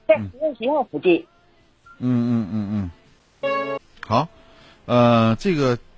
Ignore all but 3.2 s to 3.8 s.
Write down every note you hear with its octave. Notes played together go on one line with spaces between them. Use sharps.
C#3 A3 C#4 C#5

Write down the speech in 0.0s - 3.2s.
在实验学校附近。嗯嗯嗯嗯，